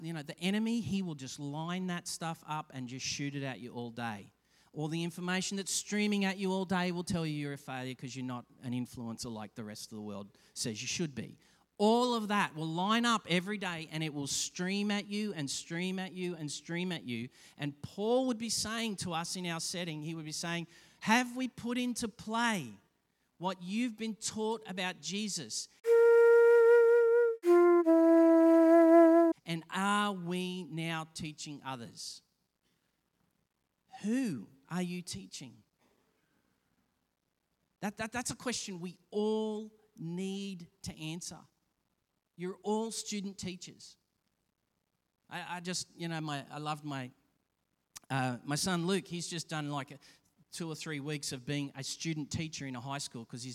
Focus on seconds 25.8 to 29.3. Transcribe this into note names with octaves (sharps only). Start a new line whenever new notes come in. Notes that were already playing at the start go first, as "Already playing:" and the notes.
A#4
F4
E4